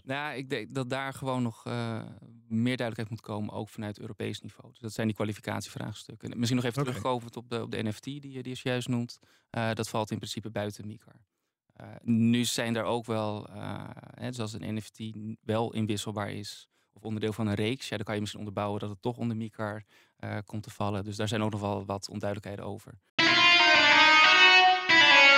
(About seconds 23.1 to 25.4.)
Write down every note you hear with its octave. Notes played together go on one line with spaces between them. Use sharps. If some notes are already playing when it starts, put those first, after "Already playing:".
E4
F4
D#4
D4
D#4
F#4
E4
D4
C#4